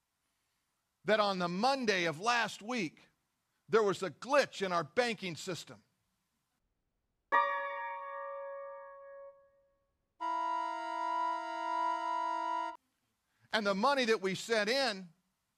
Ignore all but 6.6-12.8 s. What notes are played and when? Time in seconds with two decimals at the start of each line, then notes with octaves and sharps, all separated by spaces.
7.32 C#5 A#5 D6
10.21 E4 F5 A#5 B5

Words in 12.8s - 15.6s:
And the money that we sent in,